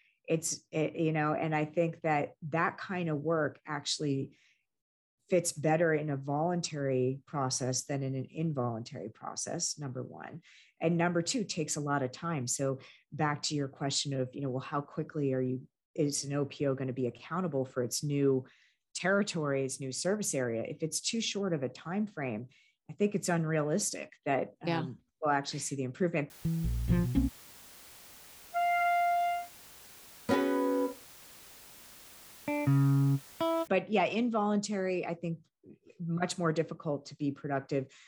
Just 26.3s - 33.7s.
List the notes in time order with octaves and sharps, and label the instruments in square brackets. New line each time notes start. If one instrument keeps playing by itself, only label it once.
[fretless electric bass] E3
A#1
A1 B2 E3 F3
B2
B1 A#3 C4 C#4
[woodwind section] F5
[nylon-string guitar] B3 C#4 F#4 G#4 B4
[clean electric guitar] D4
C#3
E4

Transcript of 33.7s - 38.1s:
But yeah involuntary i think much more difficult to be productive.